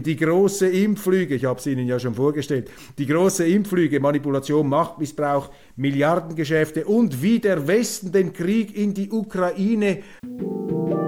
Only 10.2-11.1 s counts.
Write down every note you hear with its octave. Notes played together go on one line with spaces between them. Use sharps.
B3
F3 G3 D4 F#4 G4 A4
A3
C#3 E3 F#3 E4 G4 A#4
D#4 F4 G4 D5